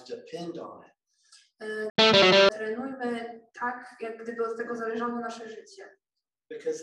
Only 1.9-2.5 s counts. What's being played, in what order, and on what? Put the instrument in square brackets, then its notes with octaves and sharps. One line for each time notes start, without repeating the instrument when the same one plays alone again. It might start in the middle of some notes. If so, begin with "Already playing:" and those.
[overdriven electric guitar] A3
G3
F#3
G3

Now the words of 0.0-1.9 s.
depend on it. E,